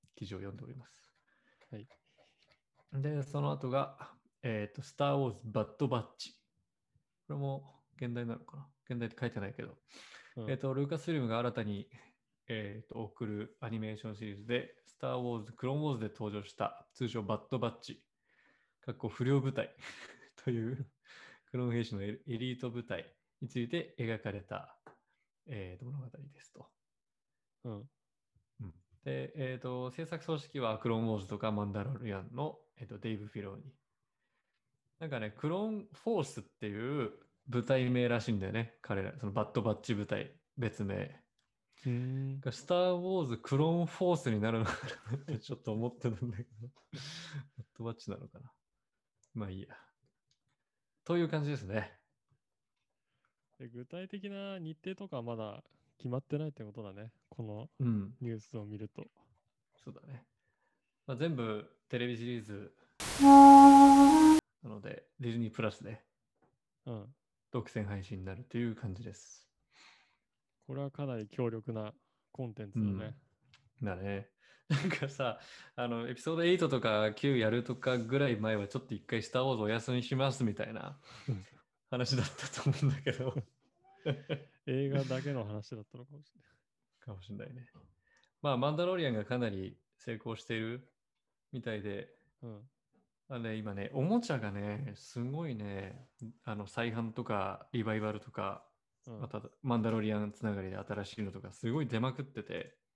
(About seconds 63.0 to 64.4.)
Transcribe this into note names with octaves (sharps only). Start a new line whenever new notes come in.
C#4
D#4